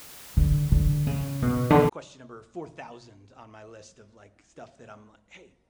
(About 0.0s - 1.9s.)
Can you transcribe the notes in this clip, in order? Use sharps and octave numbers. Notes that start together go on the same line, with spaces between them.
D3
D3
C#3
B2
D3